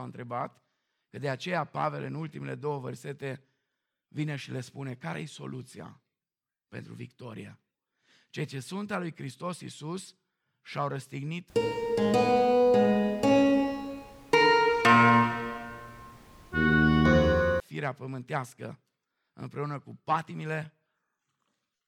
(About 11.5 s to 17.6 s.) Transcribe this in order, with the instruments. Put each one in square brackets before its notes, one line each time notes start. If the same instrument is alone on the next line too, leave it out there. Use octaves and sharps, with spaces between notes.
[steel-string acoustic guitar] A#4
G#3
B3
G#3
C#4
[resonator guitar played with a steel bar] A#4
A#2
[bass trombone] D#2 [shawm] F#4
[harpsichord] F2